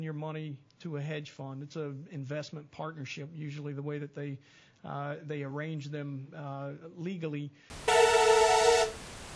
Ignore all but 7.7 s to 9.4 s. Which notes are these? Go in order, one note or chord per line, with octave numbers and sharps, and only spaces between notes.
A4 A#4 E5 F#5 A5 A#5